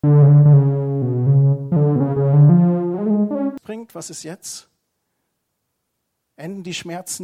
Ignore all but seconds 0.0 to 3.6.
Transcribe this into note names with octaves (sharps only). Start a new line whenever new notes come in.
D3
C#3
D3
D3
C#3
B2
C#3
F3
D3
B2
C#3
C#3
D3
F3
F#3
G#3
A3
G#3
D4
C#4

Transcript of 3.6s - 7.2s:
bringt, was ist jetzt? Enden die Schmerzen